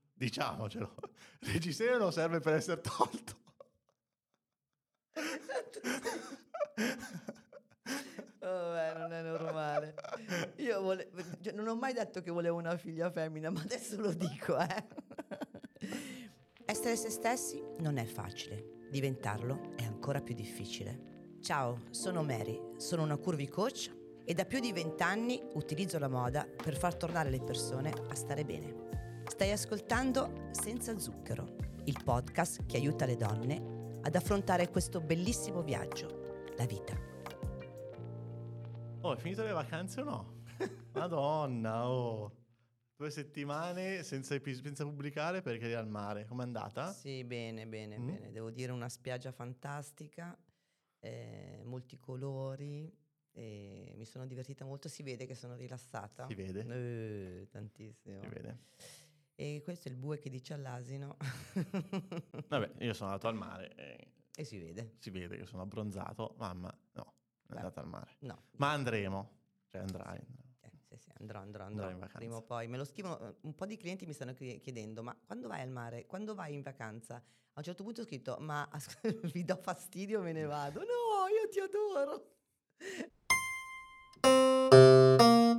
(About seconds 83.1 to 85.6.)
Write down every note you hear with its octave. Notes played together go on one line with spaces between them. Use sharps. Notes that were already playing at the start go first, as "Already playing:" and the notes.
C6
C4
C3
A#3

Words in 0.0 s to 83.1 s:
diciamocelo, il reggiseno non serve per essere tolto. Vabbè, non è normale. Io vole- cioè, non ho mai detto che volevo una figlia femmina, ma adesso lo dico, eh. Essere se stessi non è facile, diventarlo è ancora più difficile. Ciao, sono Mary, sono una curvy coach e da più di vent'anni utilizzo la moda per far tornare le persone a stare bene. Stai ascoltando Senza Zucchero, il podcast che aiuta le donne ad affrontare questo bellissimo viaggio, la vita. Oh, hai finito le vacanze o no? Madonna, oh. Due settimane senza, epis- senza pubblicare perché eri al mare. Com'è andata? Sì, bene, bene, Mm. bene. Devo dire una spiaggia fantastica, eh, molti colori. e mi sono divertita molto, si vede che sono rilassata. Si vede. Eh, tantissimo. Si vede. E questo è il bue che dice all'asino. Vabbè, io sono andato al mare e e si vede. si vede che sono abbronzato. Mamma, no, è andata al mare. No. Ma andremo. Cioè andrai. Eh, sì, sì, andrò, andrò, andrò. in vacanza. Prima o poi. Me lo scrivono, un po' di clienti mi stanno chiedendo, ma quando vai al mare? Quando vai in vacanza? A un certo punto ho scritto, ma vi do fastidio, me ne vado. No, io ti adoro.